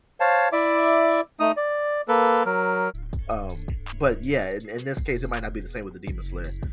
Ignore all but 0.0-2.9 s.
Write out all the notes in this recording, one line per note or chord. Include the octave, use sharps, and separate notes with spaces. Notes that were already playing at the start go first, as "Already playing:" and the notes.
C5 C#5 F5 A5
E4 D5 E5 D6
A3 D#4 D#6
D5
A#3 A4 B4
F#3 A#4